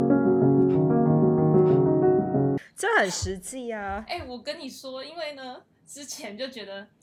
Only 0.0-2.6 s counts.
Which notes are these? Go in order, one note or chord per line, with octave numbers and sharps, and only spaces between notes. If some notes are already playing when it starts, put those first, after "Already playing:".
Already playing: C#3 F#3 A#3
C#4
F#3
C#3
F#3
D#3
A#3
D#3
F#3
D#3
F#3
C#3
D#4
F#4
F#3
C#3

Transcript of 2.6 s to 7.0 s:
这很实际啊，哎、我跟你说，因为呢，之前就觉得，